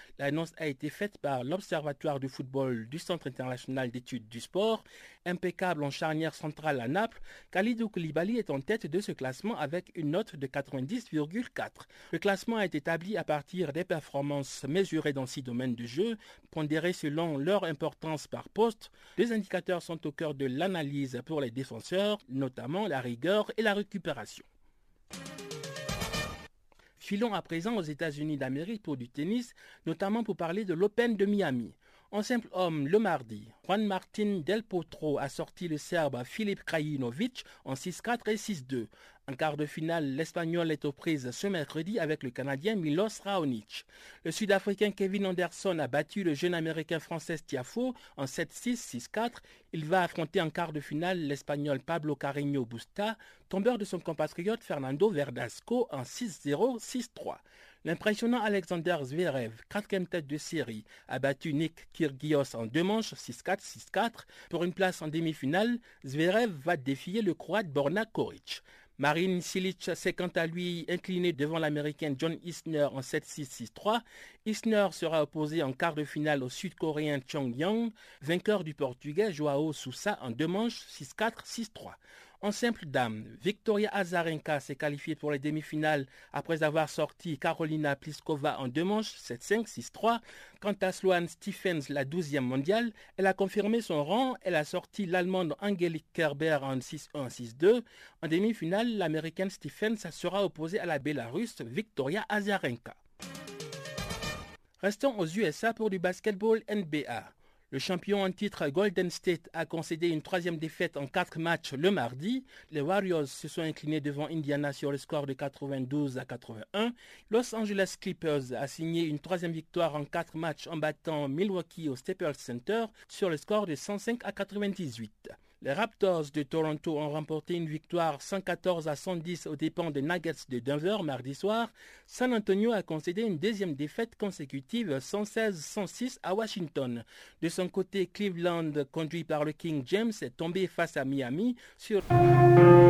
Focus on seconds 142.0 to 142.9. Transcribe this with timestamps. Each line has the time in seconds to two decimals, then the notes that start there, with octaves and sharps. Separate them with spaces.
142.10 C3 D#3 F4
142.33 F4
142.57 F3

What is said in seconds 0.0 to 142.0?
L'annonce a été faite par l'Observatoire du football du Centre international d'études du sport. Impeccable en charnière centrale à Naples, Khalidou Koulibaly est en tête de ce classement avec une note de 90,4. Le classement est établi à partir des performances mesurées dans six domaines de jeu, pondérés selon leur importance par poste. Les indicateurs sont au cœur de l'analyse pour les défenseurs, notamment la rigueur et la récupération. Filons à présent aux États-Unis d'Amérique pour du tennis, notamment pour parler de l'Open de Miami. En simple homme, le mardi, Juan Martin Del Potro a sorti le Serbe Filip Krajinovic en 6-4 et 6-2. En quart de finale, l'Espagnol est aux prises ce mercredi avec le Canadien Milos Raonic. Le Sud-Africain Kevin Anderson a battu le jeune Américain français Tiafo en 7-6, 6-4. Il va affronter en quart de finale l'Espagnol Pablo Carreño Busta, tombeur de son compatriote Fernando Verdasco en 6-0, 6-3. L'impressionnant Alexander Zverev, quatrième tête de série, a battu Nick Kyrgios en deux manches 6-4, 6-4. Pour une place en demi-finale, Zverev va défier le Croate Borna Koric. Marine Silic s'est quant à lui incliné devant l'américain John Isner en 7-6-6-3. Isner sera opposé en quart de finale au sud-coréen Chong Yang, vainqueur du portugais Joao Sousa en deux manches 6-4, 6-3. En simple dame, Victoria Azarenka s'est qualifiée pour les demi-finales après avoir sorti Carolina Pliskova en deux manches 7-5, 6-3. Quant à Sloane Stephens, la 12e mondiale, elle a confirmé son rang. Elle a sorti l'Allemande Angelique Kerber en 6-1, 6-2. En demi-finale, l'Américaine Stephens sera opposée à la Bélarusse Victoria Azarenka. Restons aux USA pour du basketball NBA. Le champion en titre Golden State a concédé une troisième défaite en quatre matchs le mardi. Les Warriors se sont inclinés devant Indiana sur le score de 92 à 81. Los Angeles Clippers a signé une troisième victoire en quatre matchs en battant Milwaukee au Staples Center sur le score de 105 à 98. Les Raptors de Toronto ont remporté une victoire 114 à 110 aux dépens des Nuggets de Denver mardi soir. San Antonio a concédé une deuxième défaite consécutive 116-106 à Washington. De son côté, Cleveland, conduit par le King James, est tombé face à Miami sur